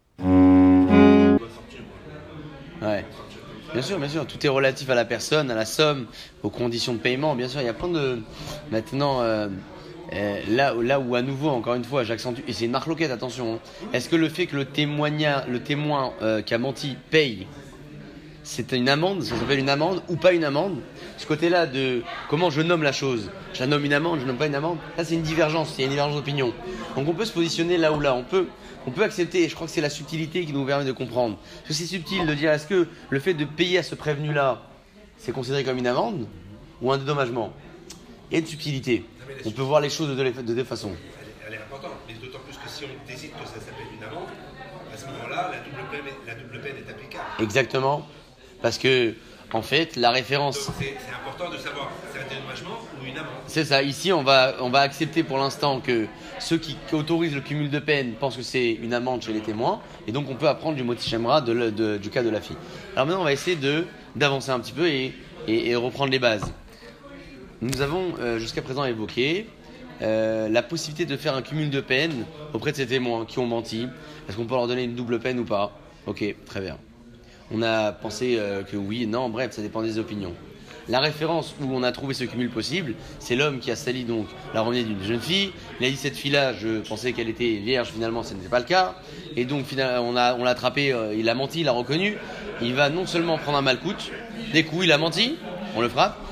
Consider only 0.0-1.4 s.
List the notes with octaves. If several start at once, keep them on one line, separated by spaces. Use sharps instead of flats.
F#2
F#2 G#3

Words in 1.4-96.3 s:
doit sortir. Ouais. Bien sûr, bien sûr, tout est relatif à la personne, à la somme, aux conditions de paiement. Bien sûr, il y a plein de. Maintenant, euh, euh, là, où- là où à nouveau, encore une fois, j'accentue, et c'est une marque loquette, attention. hein. Est-ce que le fait que le, le témoin euh, qui a menti paye, c'est une amende, ça s'appelle une amende ou pas une amende Ce côté-là de comment je nomme la chose, je la nomme une amende, je nomme pas une amende, là c'est une divergence, il y a une divergence d'opinion. Donc on peut se positionner là ou là, on peut, on peut accepter, et je crois que c'est la subtilité qui nous permet de comprendre. Parce que c'est subtil de dire est-ce que le fait de payer à ce prévenu-là, c'est considéré comme une amende ou un dédommagement? Il y a une subtilité. On peut voir les choses de deux, de deux façons. Elle est, elle est importante, mais d'autant plus que si on décide que ça s'appelle une amende, à ce moment-là, la double peine, est- la double peine est applicable. Exactement. Parce que, en fait, la référence. C'est important de savoir, c'est un dédommagement ou une amende. C'est ça. Ici, on va, on va accepter pour l'instant que ceux qui, autorisent le cumul de peine pensent que c'est une amende chez les témoins. Et donc, on peut apprendre du moti shemra de du cas de la fille. Alors maintenant, on va essayer de d'avancer un petit peu et, et- et reprendre les bases. Nous avons euh, jusqu'à présent évoqué euh, la possibilité de faire un cumul de peine auprès de ces témoins qui ont menti. Est-ce qu'on peut leur donner une double peine ou pas? Ok, très bien. On a pensé euh, que oui, non, bref, ça dépend des opinions. La référence où on a trouvé ce cumul possible, c'est l'homme qui a sali donc la revenue d'une jeune fille. Il a dit cette fille-là, je pensais qu'elle était vierge, finalement ce n'était pas le cas. Et donc on l'a attrapé, euh, il a menti, il a reconnu. Il va non seulement prendre un malcoute, des coups il a menti, on le frappe,